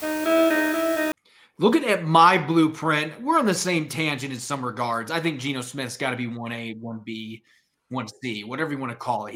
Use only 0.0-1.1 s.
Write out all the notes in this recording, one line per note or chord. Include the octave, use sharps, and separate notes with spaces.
D#4
E4
D#4
E4
D#4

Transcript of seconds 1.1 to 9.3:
Looking at my blueprint, we're on the same tangent in some regards. I think Geno Smith's got to be 1A, 1B, 1C, whatever you want to call it.